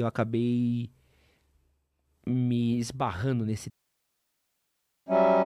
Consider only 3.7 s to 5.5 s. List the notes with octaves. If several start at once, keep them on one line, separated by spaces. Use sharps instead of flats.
F#3 G3 C#4 E5